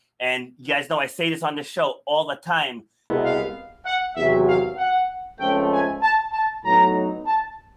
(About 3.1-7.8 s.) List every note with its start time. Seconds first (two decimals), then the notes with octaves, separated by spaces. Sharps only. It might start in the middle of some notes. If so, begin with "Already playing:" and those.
Already playing: C2 B2 G#3 B3 E4
3.24 F5
3.86 F#5
4.16 E2 C3 D#3 F#3 E5
4.47 F5
4.78 F#5
5.40 C#2 C#3 F3 A3 C4 G5
5.72 G#5
6.02 A5
6.32 A5
6.64 A2 F#3 B3 D#4 A#5
7.26 A5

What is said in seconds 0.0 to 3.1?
And you guys know I say this on the show all the time.